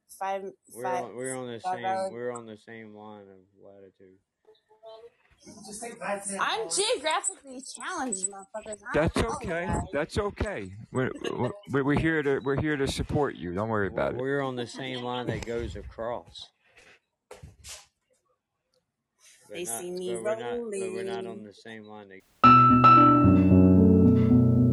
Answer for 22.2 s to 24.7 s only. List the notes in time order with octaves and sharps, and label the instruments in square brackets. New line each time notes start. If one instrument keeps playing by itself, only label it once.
[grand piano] B2 E6
B2
E6
D4
F#2
F#2
A3
B2
B2
B2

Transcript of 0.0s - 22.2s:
five We're five. on, we're on the five same hours. we're on the same line of latitude. I'm geographically challenged, motherfuckers. I That's okay. guys. That's okay. We're, we're we're here to we're here to support you. Don't worry about it. We're on the same line that goes across. But They not- see me but we're not, but we're not on the same line that